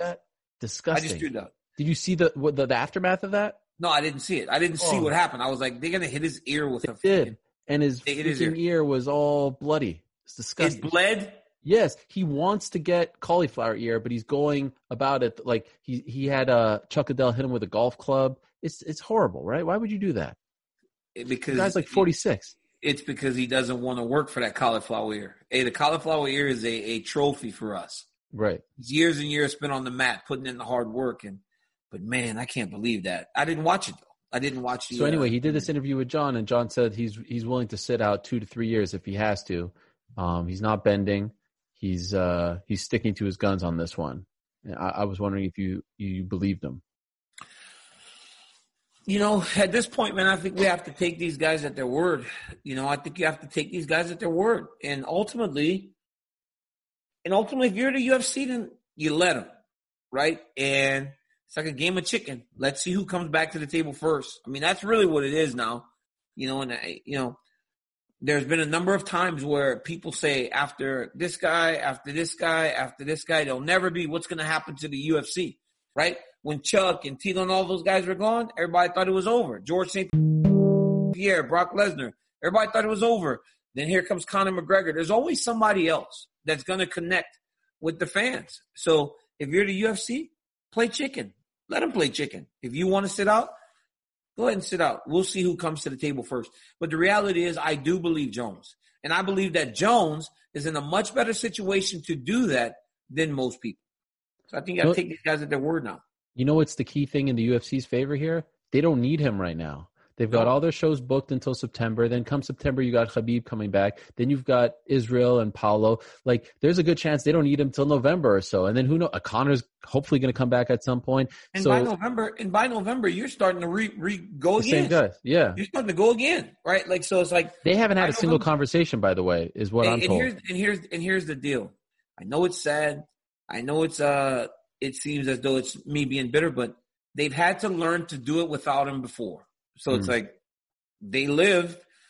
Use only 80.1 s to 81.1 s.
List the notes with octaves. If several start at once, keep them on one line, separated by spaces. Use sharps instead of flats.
D#3
G3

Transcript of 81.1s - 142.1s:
Pierre, Brock Lesnar, everybody thought it was over. Then here comes Conor McGregor. There's always somebody else that's going to connect with the fans. So if you're the UFC, play chicken. Let them play chicken. If you want to sit out, go ahead and sit out. We'll see who comes to the table first. But the reality is, I do believe Jones. And I believe that Jones is in a much better situation to do that than most people. So I think I take these guys at their word now. You know what's the key thing in the UFC's favor here? They don't need him right now. They've got all their shows booked until September. Then come September, you got Khabib coming back. Then you've got Israel and Paulo. Like, there's a good chance they don't need him till November or so. And then who knows? Conor's hopefully going to come back at some point. And so by November, and by November, you're starting to re, re go the same again. guys, yeah. You're starting to go again, right? Like so, it's like They haven't had a single November- conversation, by the way, is what and, I'm and told. here's and here's and here's the deal. I know it's sad. I know it's uh it seems as though it's me being bitter, but they've had to learn to do it without him before. So it's Mhm. like they lived